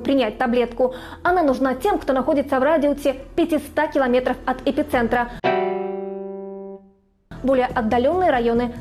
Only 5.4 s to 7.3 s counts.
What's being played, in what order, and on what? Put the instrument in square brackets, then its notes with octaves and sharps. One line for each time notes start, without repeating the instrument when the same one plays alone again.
[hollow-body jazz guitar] G3 F#4 E5 G5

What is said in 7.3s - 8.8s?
Более отдаленные районы,